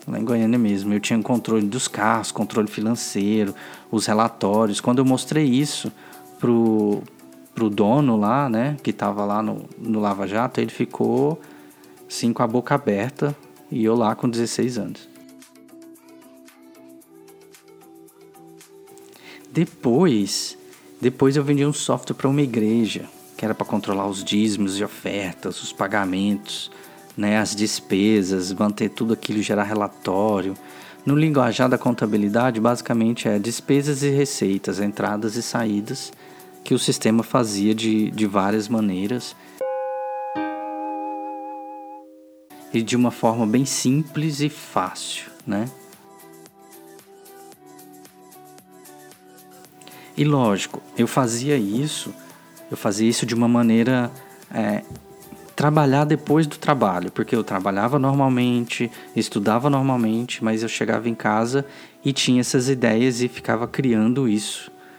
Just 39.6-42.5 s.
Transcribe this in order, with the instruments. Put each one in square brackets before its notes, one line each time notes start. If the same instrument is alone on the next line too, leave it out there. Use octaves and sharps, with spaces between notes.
[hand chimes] C5 [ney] G#5
[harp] D#4 G4